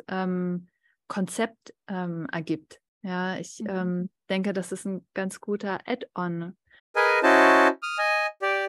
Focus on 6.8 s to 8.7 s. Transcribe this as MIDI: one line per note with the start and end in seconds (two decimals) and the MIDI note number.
6.96 7.19 68
6.96 7.19 70
6.96 7.19 71
6.96 7.19 75
6.96 7.19 80
7.23 7.68 61
7.23 7.68 64
7.23 7.68 66
7.23 7.68 72
7.23 7.68 75
7.23 7.68 81
7.83 7.98 87
7.83 7.98 89
7.98 8.26 75
7.98 8.26 80
8.42 8.65 67
8.42 8.65 74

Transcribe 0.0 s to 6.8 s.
ähm, Konzept ähm, ergibt. Ja, ich mhm. ähm, denke, dass es ein ganz guter Add-on